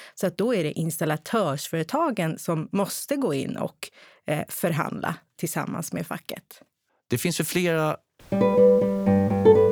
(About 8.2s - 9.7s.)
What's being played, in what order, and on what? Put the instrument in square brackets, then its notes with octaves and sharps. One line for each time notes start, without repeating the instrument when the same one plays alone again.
[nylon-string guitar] G3
B4
G3
G3
G2
G2
A4
G3 B4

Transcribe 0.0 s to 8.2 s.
Så att då är det installatörsföretagen som måste gå in och eh, förhandla tillsammans med facket. Det finns ju flera